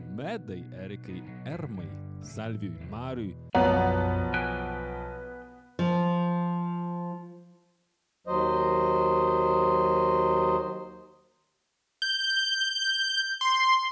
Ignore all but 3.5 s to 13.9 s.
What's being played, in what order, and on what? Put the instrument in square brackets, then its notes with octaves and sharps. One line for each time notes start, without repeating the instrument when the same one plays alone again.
[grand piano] B1 F3 F#5 [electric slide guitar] F#2 D5 [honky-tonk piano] B3 [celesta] C#5 A#5
[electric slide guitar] B4 G5 G#5
[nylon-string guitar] F3
[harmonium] D#2 F#3 C5 D#5
[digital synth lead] G6
C6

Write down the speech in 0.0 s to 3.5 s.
Medai, Erikai, Ermai, Salvijui, Mariui,